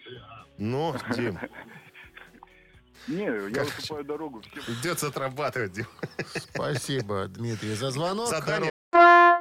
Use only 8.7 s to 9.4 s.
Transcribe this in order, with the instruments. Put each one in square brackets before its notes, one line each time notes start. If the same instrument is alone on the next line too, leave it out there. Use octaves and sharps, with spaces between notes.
[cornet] F4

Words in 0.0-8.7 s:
Ну, Дим, Не, я уступаю дорогу всем. придется отрабатывать, Дим. Спасибо, Дмитрий, за звонок. Задание.